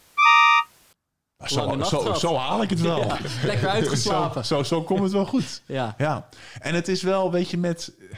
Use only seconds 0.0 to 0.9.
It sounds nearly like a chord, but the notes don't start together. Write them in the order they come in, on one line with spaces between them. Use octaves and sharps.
D6 D#6 A#5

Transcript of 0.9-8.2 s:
Lange zo, zo, zo haal ik het wel. Ja, lekker uitgeslapen. Zo, zo, zo komt het wel goed. Ja. Ja, en het is wel, weet je, met,